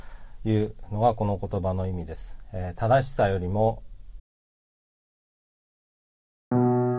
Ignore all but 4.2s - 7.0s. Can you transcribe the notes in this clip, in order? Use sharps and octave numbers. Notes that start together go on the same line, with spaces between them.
B2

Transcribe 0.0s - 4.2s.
というのがこの言葉の意味です。えー、正しさよりも